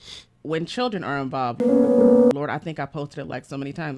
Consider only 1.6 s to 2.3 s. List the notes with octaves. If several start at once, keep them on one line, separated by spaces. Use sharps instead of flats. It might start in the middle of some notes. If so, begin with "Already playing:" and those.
Already playing: A#3 B3
C#4
B3
A#3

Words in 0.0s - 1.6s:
when children are involved?